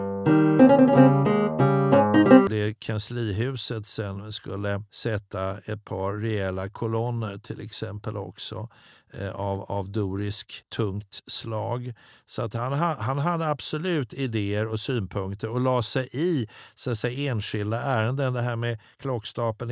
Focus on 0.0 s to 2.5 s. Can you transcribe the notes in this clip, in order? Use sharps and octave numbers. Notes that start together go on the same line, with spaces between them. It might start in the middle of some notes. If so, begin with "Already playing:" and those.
Already playing: G2
D#3 G3
D#2 C4
C#4
C4
C#4
C#3 G3 C4
D#2 G#3
C#3 G3
G#2 C#4
D#4
G3 C4